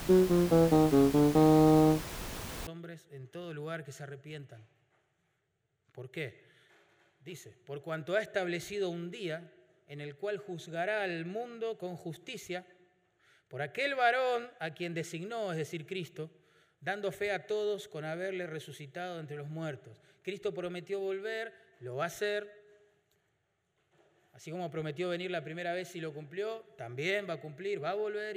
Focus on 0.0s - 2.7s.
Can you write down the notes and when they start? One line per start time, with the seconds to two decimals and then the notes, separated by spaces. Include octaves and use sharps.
0.08 F#3
0.30 F3
0.51 E3
0.71 D#3
0.92 C#3
1.14 D3
1.35 D#3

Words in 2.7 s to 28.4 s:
hombres en todo lugar que se arrepientan. ¿Por qué? Dice, por cuanto ha establecido un día en el cual juzgará al mundo con justicia por aquel varón a quien designó, es decir, Cristo, dando fe a todos con haberle resucitado entre los muertos. Cristo prometió volver, lo va a hacer. Así como prometió venir la primera vez y lo cumplió, también va a cumplir, va a volver